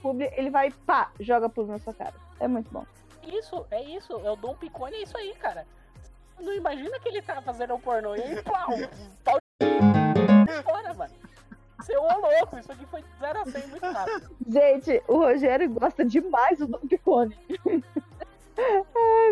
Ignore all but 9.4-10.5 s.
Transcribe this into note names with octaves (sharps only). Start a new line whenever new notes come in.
C#4 D#4 F4 G#4 A4 D5
G#2 D3 G#3
D#3 A3 D#4
F3 F#3 A3 G#4 D5
G#3 A#3 C#5 D5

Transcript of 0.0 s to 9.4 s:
publi, ele vai, pá, joga publi na sua cara. É muito bom. Isso, é isso, é o Dom Picone, é isso aí, cara. Você Não imagina que ele tá fazendo um pornô e aí, plau, pau